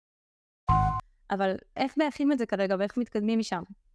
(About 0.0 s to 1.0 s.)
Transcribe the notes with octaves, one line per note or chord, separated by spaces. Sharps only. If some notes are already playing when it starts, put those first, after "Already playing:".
G#1 F#5 C6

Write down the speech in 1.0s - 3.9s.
אבל איך מאחים את זה כרגע ואיך מתקדמים משם?